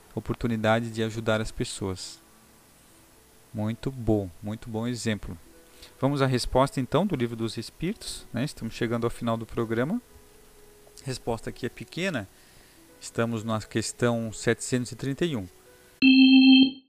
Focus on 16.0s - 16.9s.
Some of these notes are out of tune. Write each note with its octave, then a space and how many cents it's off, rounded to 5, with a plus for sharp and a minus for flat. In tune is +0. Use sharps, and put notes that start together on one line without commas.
C4 +10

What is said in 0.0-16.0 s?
oportunidade de ajudar as pessoas. Muito bom, muito bom exemplo. Vamos à resposta então do livro dos Espíritos. Né? Estamos chegando ao final do programa. Resposta aqui é pequena. Estamos na questão 731.